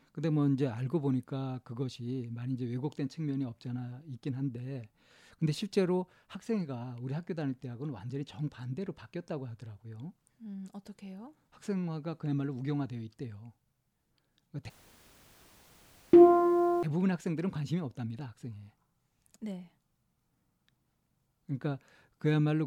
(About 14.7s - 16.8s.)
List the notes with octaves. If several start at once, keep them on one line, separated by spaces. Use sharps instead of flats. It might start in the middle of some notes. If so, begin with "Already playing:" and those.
F4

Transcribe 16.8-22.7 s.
대부분 학생들은 관심이 없답니다. 학생회. 네. 그러니까 그야말로